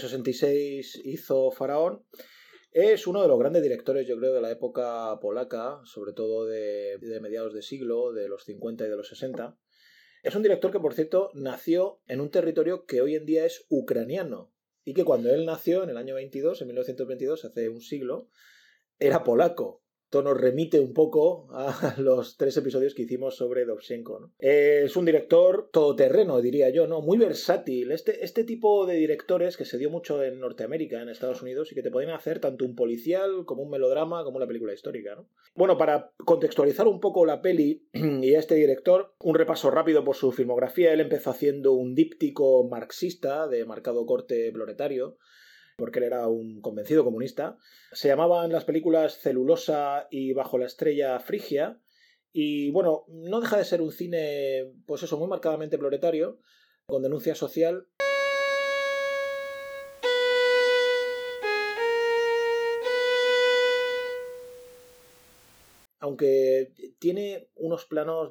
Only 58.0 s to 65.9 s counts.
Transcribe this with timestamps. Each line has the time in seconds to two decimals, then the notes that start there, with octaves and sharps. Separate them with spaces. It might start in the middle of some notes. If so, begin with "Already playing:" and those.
Already playing: C#5
60.04 B4
61.43 G#4
61.79 A#4
62.83 B4